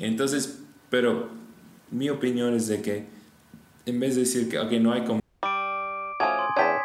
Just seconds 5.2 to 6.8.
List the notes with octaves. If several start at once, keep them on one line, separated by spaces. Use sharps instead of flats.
G3 D6 D7
F3 A3 C#4 F#4 G#5 D#6 G#6
C6
E2 C#4 D4 G5 A5 G#6 B6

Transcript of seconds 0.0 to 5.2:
Entonces, pero mi opinión es de que en vez de decir que okay, no, hay